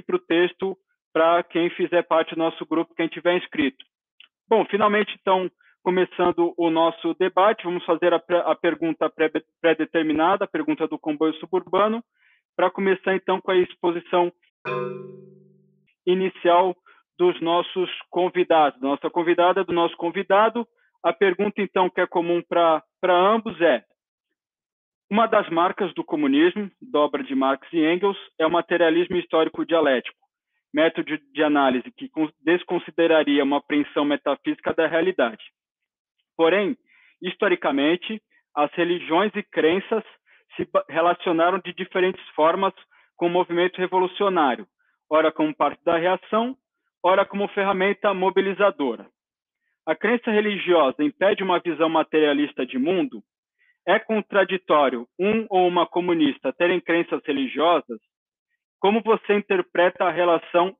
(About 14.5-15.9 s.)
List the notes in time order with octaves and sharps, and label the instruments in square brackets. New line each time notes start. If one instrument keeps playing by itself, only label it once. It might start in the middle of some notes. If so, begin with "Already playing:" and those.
[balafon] D3 G3 F#4 G4 B4 C6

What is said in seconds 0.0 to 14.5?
para o texto para quem fizer parte do nosso grupo, quem tiver inscrito. Bom, finalmente, então, começando o nosso debate, vamos fazer a, a pergunta pré-determinada, a pergunta do comboio suburbano, para começar, então, com a exposição